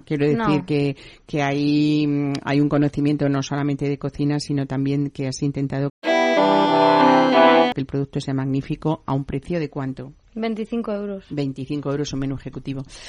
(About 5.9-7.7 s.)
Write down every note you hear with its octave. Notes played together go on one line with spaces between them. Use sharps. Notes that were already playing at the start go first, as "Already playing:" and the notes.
G3 B3 E4
E3 G3 D4
C3 E3
C4
C3 E3 B3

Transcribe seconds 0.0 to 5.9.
Quiero decir que que hay mm, hay un conocimiento no solamente de cocina sino también que has intentado